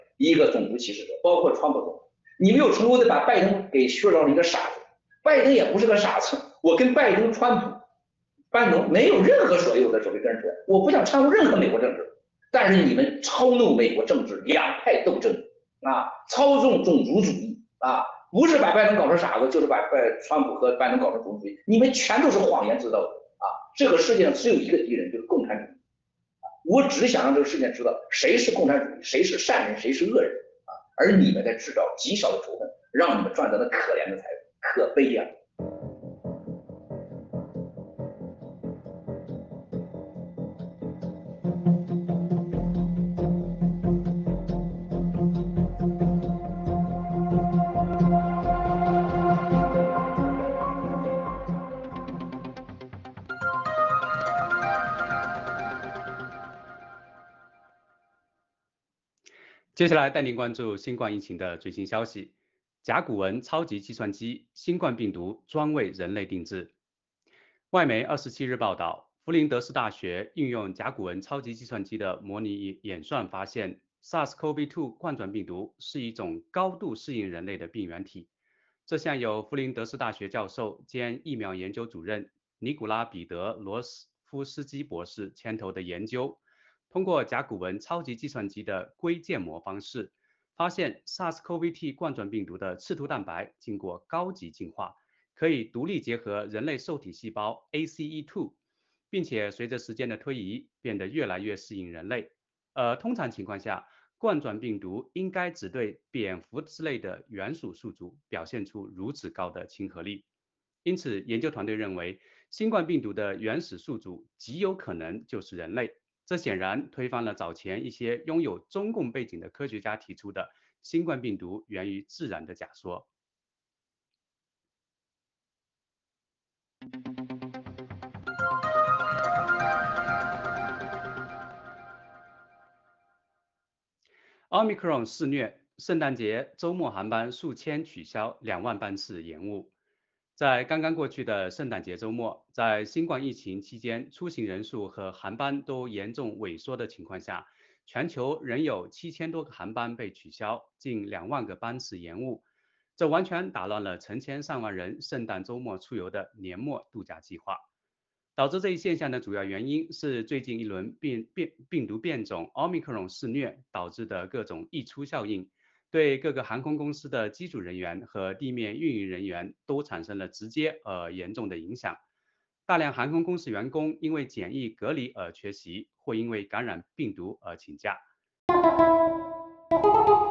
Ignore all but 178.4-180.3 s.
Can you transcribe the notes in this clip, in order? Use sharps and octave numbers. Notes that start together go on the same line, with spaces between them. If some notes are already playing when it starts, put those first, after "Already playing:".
F4
E4
E4
E4
G#4
A4
G#4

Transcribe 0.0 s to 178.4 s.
一个种族歧视者，包括川普总。你没有成功的把拜登给塑造成一个傻子，拜登也不是个傻子。我跟拜登、川普、班农没有任何所有的所谓跟着，我不想掺和任何美国政治。但是你们操弄美国政治，两派斗争啊，操纵种族主义啊，不是把拜登搞成傻子，就是把拜川普和拜登搞成种族主义。你们全都是谎言制造的！这个世界上只有一个敌人，就是共产主义。我只想让这个世界知道谁是共产主义，谁是善人，谁是恶人啊！而你们在制造极少的仇恨，让你们赚得了可怜的财富，可悲呀！接下来带您关注新冠疫情的最新消息。甲骨文超级计算机新冠病毒专为人类定制。外媒二十七日报道，弗林德斯大学运用甲骨文超级计算机的模拟演算发现，SARS-CoV-2 冠状病毒是一种高度适应人类的病原体。这项由弗林德斯大学教授兼疫苗研究主任尼古拉彼得罗斯夫斯基博士牵头的研究。通过甲骨文超级计算机的硅建模方式，发现 SARS-CoV-2 冠状病毒的刺突蛋白经过高级进化，可以独立结合人类受体细胞 ACE2，并且随着时间的推移变得越来越适应人类。而通常情况下，冠状病毒应该只对蝙蝠之类的原属宿主表现出如此高的亲和力。因此，研究团队认为，新冠病毒的原始宿主极有可能就是人类。这显然推翻了早前一些拥有中共背景的科学家提出的新冠病毒源于自然的假说。奥密克戎肆虐，圣诞节周末航班数千取消，两万班次延误。在刚刚过去的圣诞节周末，在新冠疫情期间出行人数和航班都严重萎缩的情况下，全球仍有七千多个航班被取消，近两万个班次延误，这完全打乱了成千上万人圣诞周末出游的年末度假计划。导致这一现象的主要原因是最近一轮病病病毒变种奥密克戎肆虐导致的各种溢出效应。对各个航空公司的机组人员和地面运营人员都产生了直接而严重的影响。大量航空公司员工因为检疫隔离而缺席，或因为感染病毒而请假。